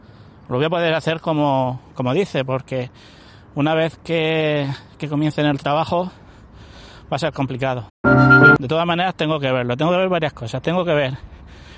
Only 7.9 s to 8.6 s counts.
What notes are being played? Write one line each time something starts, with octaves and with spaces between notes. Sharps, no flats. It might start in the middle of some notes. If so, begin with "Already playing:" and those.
C2 C3 G3 D4 F6
F6
F6
D3 A3